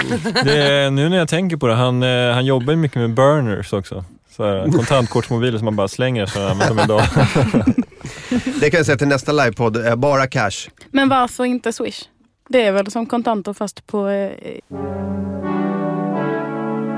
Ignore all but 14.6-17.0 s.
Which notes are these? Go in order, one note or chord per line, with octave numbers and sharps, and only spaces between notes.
F#2 C#3 G3 C#4
E3 G3 D4 F#4
D3 A3 C#4 E4